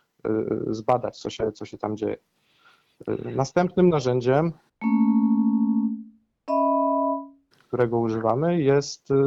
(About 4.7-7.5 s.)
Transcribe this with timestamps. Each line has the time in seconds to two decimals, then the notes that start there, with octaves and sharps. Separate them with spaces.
4.81 A3 A#3 C#4
6.48 C#4 D#5 E5 B5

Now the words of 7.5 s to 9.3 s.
którego używamy, jest